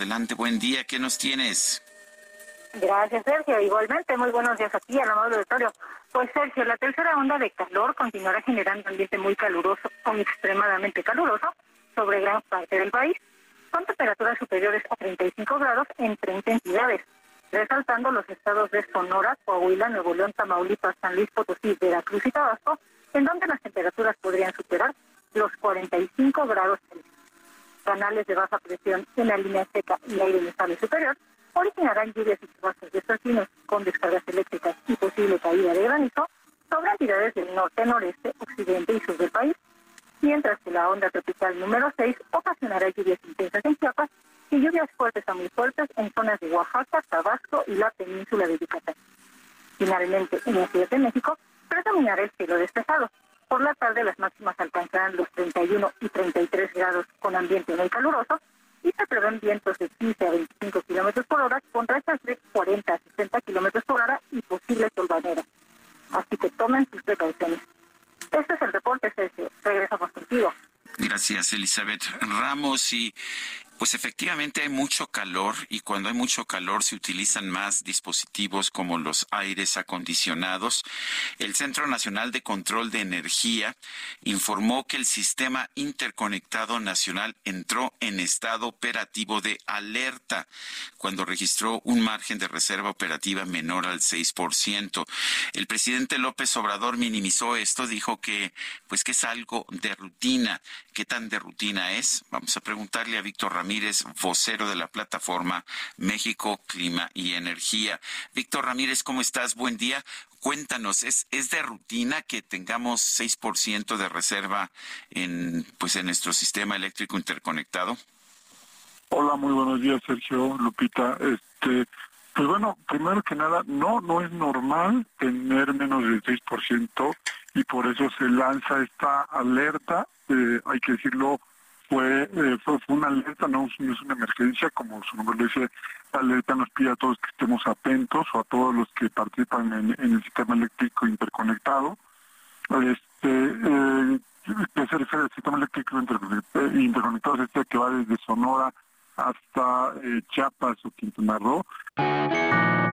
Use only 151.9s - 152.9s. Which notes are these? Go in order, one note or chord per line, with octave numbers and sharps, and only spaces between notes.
D3 F#4 G#5
E4 G#4 G#6 C#7
A#2 D#3 F3 D6 F#6 A#6